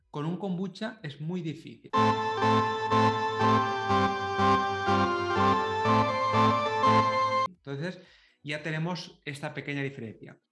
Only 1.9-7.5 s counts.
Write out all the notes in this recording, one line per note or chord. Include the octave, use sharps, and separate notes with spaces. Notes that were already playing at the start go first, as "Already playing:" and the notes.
A2 A3 C4 A4
G4
A2 A3 C4 A4
A2 A3 C4 A4
A2 A3 C4 G4
G2 G3 C4
G2 G3 C4
G2 G3 C4 F4
G4
G2 G3 C4 A4
A2 A3 C4 D5
C5
A2 A3 C4 D5
D5
A4
A2 A3 C4 C5